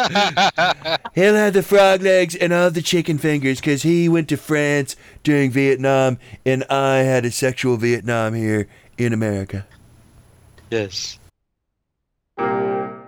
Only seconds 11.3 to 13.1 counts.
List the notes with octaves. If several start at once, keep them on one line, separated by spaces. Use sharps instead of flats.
C2 A#2 A#3 G4